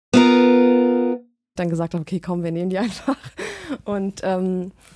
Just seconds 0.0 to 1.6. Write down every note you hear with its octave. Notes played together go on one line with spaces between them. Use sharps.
B3 F4 A#4